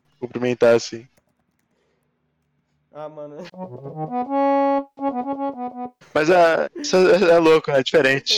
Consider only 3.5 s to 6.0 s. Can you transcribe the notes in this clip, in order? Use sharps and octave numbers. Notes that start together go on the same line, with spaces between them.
F#3
B2
C#3
E3
D#3
B3
C#4
C#4
B3
C#4
C#4
B3
B3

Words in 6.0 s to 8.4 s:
Mas é, isso é, é louco, né? É diferente.